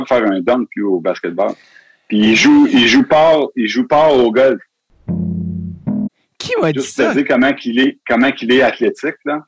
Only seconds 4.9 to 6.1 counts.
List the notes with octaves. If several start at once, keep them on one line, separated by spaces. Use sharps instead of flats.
F#2 D3 F3 G#3
D3 G#3 B3